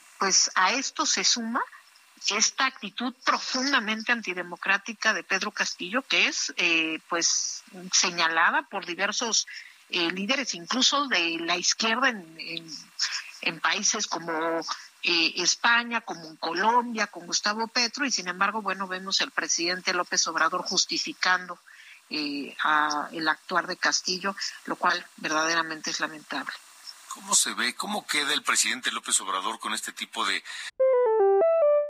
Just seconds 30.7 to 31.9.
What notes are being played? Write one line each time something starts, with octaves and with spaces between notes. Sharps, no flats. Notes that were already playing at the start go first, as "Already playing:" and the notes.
C5
B4
A4
G4
E5
D5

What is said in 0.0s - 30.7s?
pues a esto se suma esta actitud profundamente antidemocrática de Pedro Castillo, que es eh, pues señalada por diversos eh, líderes, incluso de la izquierda en, en, países como eh, España, como en Colombia, con Gustavo Petro, y sin embargo, bueno, vemos al presidente López Obrador justificando a el actuar de Castillo, lo cual verdaderamente es lamentable. ¿Cómo se ve, cómo queda el presidente López Obrador con este tipo de,